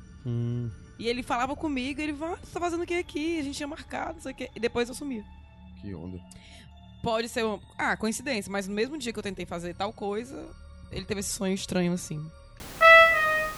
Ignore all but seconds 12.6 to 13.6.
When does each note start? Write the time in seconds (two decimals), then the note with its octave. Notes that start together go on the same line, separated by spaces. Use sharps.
12.81 E5
13.14 D#5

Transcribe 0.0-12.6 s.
Hum. E ele falava comigo, ele ah, você tá fazendo o que aqui? A gente tinha marcado, não sei o quê. E depois eu sumia. Que onda. Pode ser uma. Ah, coincidência, mas no mesmo dia que eu tentei fazer tal coisa, ele teve esse sonho estranho assim.